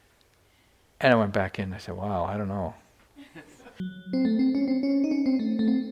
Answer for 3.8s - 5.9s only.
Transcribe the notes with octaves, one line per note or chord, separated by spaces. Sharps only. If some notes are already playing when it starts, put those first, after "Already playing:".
Already playing: F#3
C4
A3
C4
C#4
C4
C#4
D#4
C#4
C4
A3
A3
C4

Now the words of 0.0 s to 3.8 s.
And I went back in. I said, "Wow, I don't know.